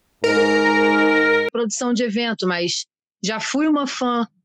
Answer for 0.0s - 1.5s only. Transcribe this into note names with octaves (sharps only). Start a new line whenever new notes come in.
G#2 A#4